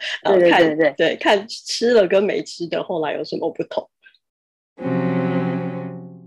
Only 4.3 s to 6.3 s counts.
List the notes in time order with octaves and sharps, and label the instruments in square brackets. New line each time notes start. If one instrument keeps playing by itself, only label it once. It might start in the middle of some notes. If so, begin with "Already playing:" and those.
[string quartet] C3 F3 F#3 C4 C#4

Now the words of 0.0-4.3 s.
然后看对，对，对看吃了跟没吃的后来有什么不同。